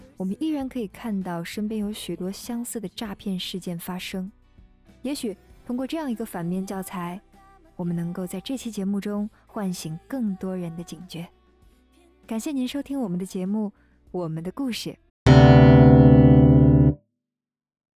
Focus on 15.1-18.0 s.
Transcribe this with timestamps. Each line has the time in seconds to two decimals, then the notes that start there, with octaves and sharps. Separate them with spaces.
15.26 D2 C3 B3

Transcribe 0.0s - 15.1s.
我们依然可以看到身边有许多相似的诈骗事件发生。也许通过这样一个反面教材，我们能够在这期节目中唤醒更多人的警觉。感谢您收听我们的节目《我们的故事》，